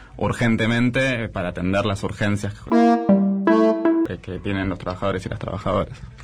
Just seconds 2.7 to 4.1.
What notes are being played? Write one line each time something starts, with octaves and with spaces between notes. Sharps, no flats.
A#3 E4
G3
A3 E4
E4